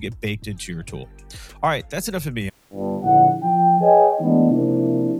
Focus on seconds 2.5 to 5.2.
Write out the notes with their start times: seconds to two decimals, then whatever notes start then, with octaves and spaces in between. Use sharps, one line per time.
2.74 G1 G2
3.04 A#1 D3 E4 F#5
3.43 F3 G5
3.81 G#4 B4 C#5 D#5 G5 G#5
4.21 E3 G#3 A3 B3 D4 D#4
4.50 C3 F3 A#3 D4 E4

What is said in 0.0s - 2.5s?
get baked into your tool. All right, that's enough of me.